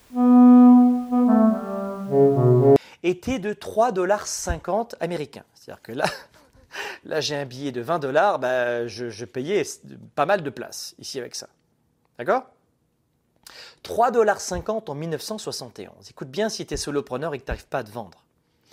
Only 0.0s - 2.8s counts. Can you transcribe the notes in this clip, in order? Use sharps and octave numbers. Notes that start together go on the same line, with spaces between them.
B3
B3
A3
G3
C#3
B2
C#3